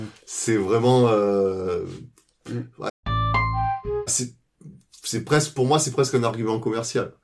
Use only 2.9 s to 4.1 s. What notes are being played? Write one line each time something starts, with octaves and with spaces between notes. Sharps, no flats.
A1 D5
C6
G5
B1 G#4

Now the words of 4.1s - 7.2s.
c'est, c'est presque, pour moi, c'est presque un argument commercial.